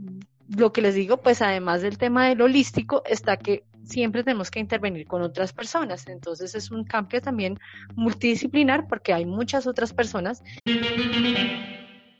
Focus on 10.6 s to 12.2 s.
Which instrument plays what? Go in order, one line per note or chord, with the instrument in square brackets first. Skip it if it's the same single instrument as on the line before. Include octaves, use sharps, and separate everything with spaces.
[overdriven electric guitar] A#3
A#3
B3
A#3
B3
G3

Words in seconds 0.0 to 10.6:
lo que les digo, pues además del tema del holístico, está que siempre tenemos que intervenir con otras personas. Entonces es un cambio también multidisciplinar porque hay muchas otras personas